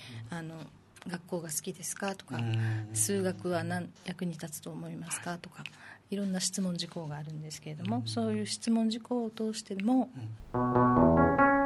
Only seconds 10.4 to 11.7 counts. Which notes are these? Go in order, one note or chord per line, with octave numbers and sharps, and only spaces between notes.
B2
B2
E2
C#4
C#4